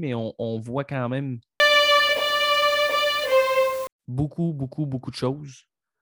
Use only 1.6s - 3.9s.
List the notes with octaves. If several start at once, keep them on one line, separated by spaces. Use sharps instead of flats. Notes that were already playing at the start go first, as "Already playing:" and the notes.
Already playing: D5
D5
D5
C5